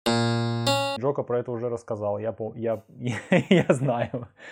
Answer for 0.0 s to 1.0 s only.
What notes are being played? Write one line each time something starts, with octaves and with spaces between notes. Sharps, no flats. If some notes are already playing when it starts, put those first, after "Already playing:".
A#2
C#4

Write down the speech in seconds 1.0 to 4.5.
Джока про это уже рассказал, я, я, я, я знаю.